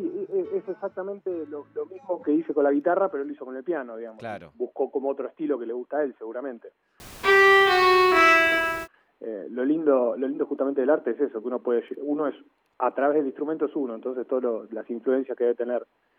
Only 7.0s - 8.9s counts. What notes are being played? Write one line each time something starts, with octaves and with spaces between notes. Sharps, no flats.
G4
F#4
E4